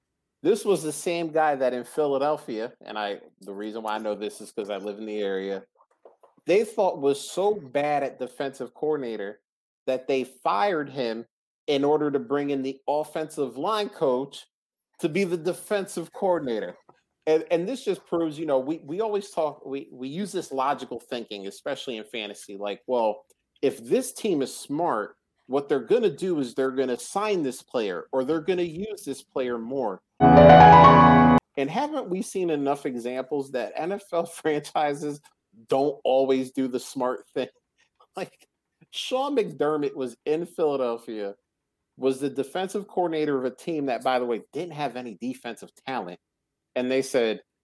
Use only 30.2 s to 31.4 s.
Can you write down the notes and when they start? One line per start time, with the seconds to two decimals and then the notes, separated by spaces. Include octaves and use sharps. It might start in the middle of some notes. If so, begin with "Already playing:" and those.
Already playing: E2 C#3 E3 F#5
30.37 D5
30.49 F#5
30.60 G#5
30.72 B5
30.84 C#6